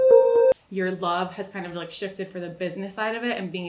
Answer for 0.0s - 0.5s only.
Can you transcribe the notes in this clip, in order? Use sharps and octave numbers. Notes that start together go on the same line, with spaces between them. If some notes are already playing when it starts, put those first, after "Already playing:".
Already playing: C5
A#4
A#4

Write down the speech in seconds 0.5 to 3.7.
your love has kind of like shifted for the business side of it and being